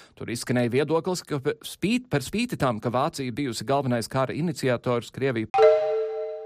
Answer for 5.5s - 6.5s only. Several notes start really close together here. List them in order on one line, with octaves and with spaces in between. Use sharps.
G5 A4 D#5